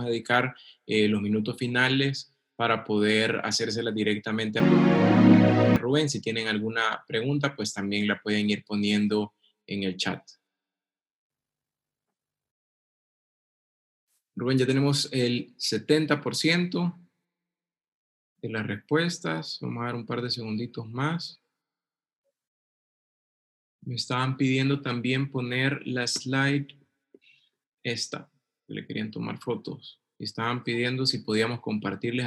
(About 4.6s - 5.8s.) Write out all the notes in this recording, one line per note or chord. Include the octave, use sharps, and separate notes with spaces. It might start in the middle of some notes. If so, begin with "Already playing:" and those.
Already playing: D#3 F#3 A#3 C#4 F4
A2 F#3 B3 D#4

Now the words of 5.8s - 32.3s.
a Rubén. Si tienen alguna pregunta, pues también la pueden ir poniendo en el chat. Rubén, ya tenemos el 70% de las respuestas. Vamos a dar un par de segunditos más. Me estaban pidiendo también poner la slide esta, le querían tomar fotos. Estaban pidiendo si podíamos compartirles